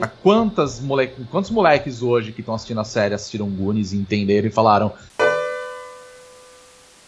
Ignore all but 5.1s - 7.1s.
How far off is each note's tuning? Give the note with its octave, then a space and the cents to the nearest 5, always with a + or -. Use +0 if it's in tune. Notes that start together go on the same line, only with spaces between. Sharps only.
B4 +30 D5 +10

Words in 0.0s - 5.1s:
A quantas moleque, quantos moleques hoje que estão assistindo a série assistiram Goonies e entenderam e falaram: